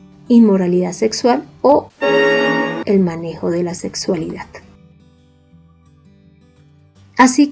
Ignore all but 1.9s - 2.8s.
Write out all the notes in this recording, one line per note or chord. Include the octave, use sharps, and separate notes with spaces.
E3 A#3 C#4 D4 G#4 C#5 A#5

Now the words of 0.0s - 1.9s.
inmoralidad sexual o